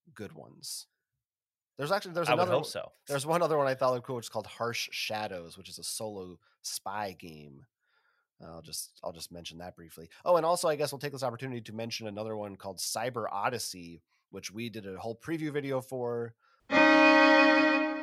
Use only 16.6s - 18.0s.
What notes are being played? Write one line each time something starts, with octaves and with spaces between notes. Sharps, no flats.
C#4 D#4